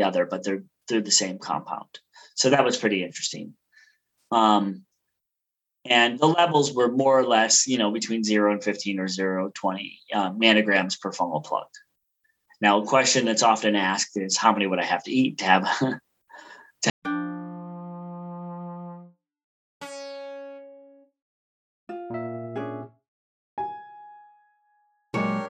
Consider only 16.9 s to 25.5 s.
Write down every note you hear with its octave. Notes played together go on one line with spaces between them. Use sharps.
F3 D4 G5
C#4
F4
A#2 E5
C#4 D4 G#4
G#5
A#2 F#3 G#3 D4 G4 A#4 C#5